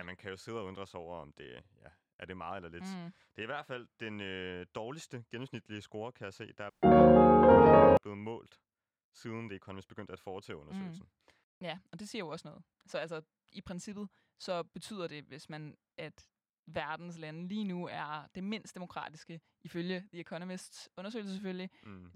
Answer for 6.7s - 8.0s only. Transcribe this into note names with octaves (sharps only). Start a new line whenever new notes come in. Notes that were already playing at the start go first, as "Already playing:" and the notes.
D#2 D#3 F#3 F5
C#5
C5
G#4
C5
F#1 F2 D#3 A#4
G#4
D#5
C#5
C5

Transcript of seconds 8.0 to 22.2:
blevet målt, siden det Economist begyndte at foretage undersøgelsen. Mm. Ja, og det siger jo også noget. Så altså, i princippet, så betyder det, hvis man, at verdens lande lige nu er det mindst demokratiske, ifølge The Economist undersøgelse selvfølgelig, mm.